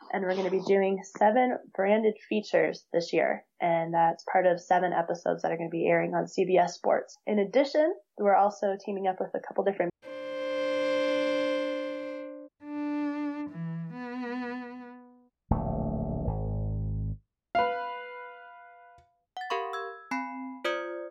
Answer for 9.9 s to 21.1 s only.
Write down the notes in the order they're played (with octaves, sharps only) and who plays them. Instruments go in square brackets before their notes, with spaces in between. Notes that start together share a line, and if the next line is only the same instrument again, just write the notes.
[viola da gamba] D4 C5
[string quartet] D4
E3
B3
[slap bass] D1 A#1 A3
G#1
[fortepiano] B4 F5
[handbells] F#5 A6
G4 A#4 F5 B5 C#6
E6 G#6
C4 G#5 B5 C7
F4 C5 D5 D#6 G#6 C#7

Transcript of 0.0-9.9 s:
and we're going to be doing seven branded features this year. And that's part of seven episodes that are going to be airing on CBS Sports. In addition, we're also teaming up with a couple different